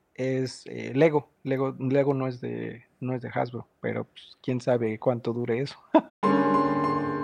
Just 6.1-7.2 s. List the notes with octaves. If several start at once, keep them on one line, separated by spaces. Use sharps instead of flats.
D3 G3 A#3 C#4 C6
C6
C6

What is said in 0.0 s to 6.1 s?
es eh, Lego. Lego. Lego no es de, no es de Hasbro, pero pues, quién sabe cuánto dure eso.